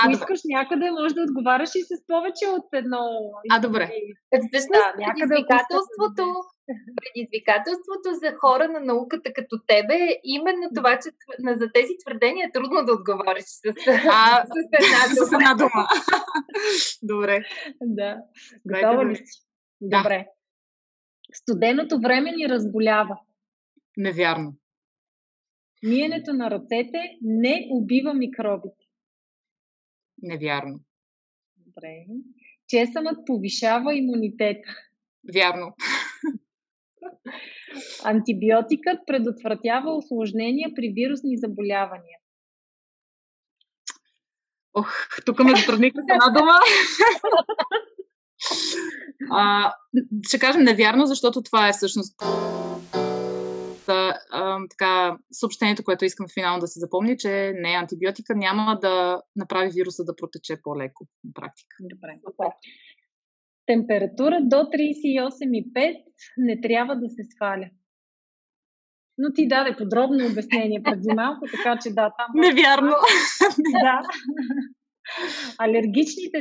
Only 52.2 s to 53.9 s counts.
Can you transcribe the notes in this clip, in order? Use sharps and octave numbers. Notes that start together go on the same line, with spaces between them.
D2 C3 F3 G#3
B2 D3 F#3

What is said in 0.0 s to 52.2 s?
а, искаш добре. някъде, може да отговаряш и с повече от едно... А, добре. Всъщност, да, предизвикателството, предизвикателството за хора на науката като тебе е именно това, че за тези твърдения е трудно да отговориш с, а, с една дума. С една дума. добре. Да. Готова ли си? Да. Добре. Студеното време ни разболява. Невярно. Миенето на ръцете не убива микробите. Невярно. Добре. Чесънът повишава имунитета. Вярно. Антибиотикът предотвратява осложнения при вирусни заболявания. Ох, тук ме затруднихме с една дума. А, ще кажем невярно, защото това е всъщност